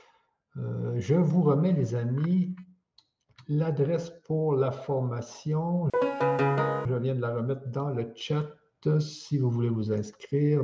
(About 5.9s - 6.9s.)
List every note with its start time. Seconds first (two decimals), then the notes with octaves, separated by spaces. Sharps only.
5.93 B4
6.01 C#4 C#5
6.20 C#3 B4
6.39 C#3 G#4
6.57 G#3 A#4